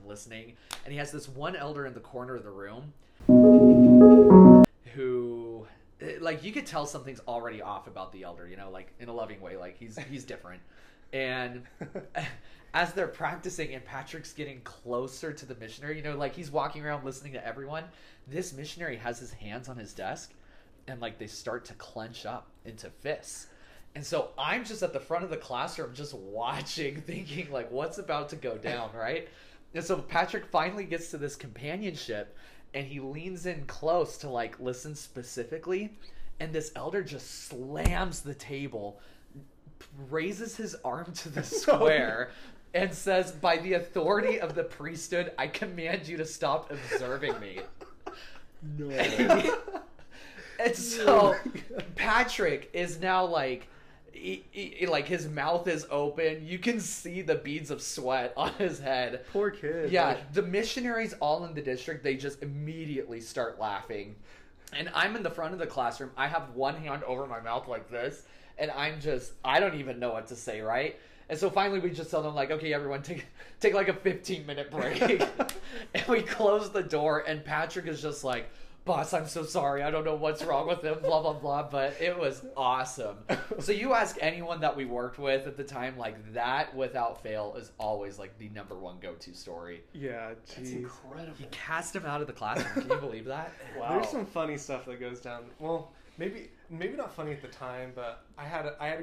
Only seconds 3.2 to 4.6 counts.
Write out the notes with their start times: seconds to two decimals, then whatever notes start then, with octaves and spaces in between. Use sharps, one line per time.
3.29 B2
3.43 G#4
3.58 B2
3.72 B2
3.86 B2
4.01 G#4
4.15 G#4
4.30 F#3
4.45 B2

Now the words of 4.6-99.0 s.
who, eh, like, you could tell something's already off about the elder. You know, like in a loving way. Like he's he's different. And as they're practicing and Patrick's getting closer to the missionary, you know, like he's walking around listening to everyone, this missionary has his hands on his desk and like they start to clench up into fists. And so I'm just at the front of the classroom just watching, thinking like what's about to go down, right? And so Patrick finally gets to this companionship and he leans in close to like listen specifically and this elder just slams the table raises his arm to the square and says, By the authority of the priesthood, I command you to stop observing me. no. and so Patrick is now like, he, he- like his mouth is open. You can see the beads of sweat on his head. Poor kid. Yeah, Like, the missionaries all in the district, they just immediately start laughing. And I'm in the front of the classroom. I have one hand over my mouth like this, and I'm just I don't even know what to say, right? And so finally we just tell them like, "Okay, everyone take take like a 15 minute break." and we close the door and Patrick is just like, "Boss, I'm so sorry. I don't know what's wrong with him, blah blah blah, but it was awesome." so you ask anyone that we worked with at the time like that without fail is always like the number one go-to story. yeah, That's incredible. He cast him out of the classroom. Can you believe that? Wow. There's some funny stuff that goes down. Well, maybe maybe not funny at the time, but I had a, I had a